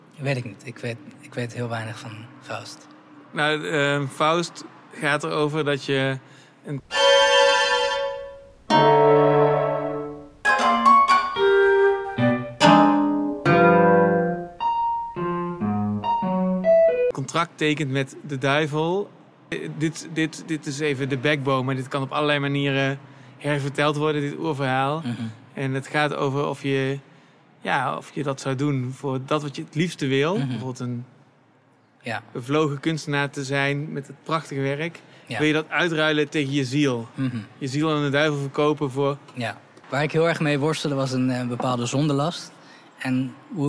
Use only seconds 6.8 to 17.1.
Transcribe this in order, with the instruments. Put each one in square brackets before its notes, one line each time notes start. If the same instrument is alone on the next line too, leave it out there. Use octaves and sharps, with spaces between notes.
[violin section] B4 C#5 A5 F6 G6 A6
[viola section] D3 C#5 E5 [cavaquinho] D#4
[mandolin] C5 E5 G#5
A#3 D5 E5 C6
C#6
C#6 D6 F#6
[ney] G4 [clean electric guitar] A#4
[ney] G5
[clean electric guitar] B2 [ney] D5
[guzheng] G#3 C4 D4 D#4 G#4 D5
[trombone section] G2 B4 [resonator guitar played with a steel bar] F3
[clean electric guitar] A#5
F3
G#2
A#5
F#3
E5
B4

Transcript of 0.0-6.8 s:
Weet ik niet. Ik weet, ik weet heel weinig van Faust. Nou, eh, Faust gaat erover dat je een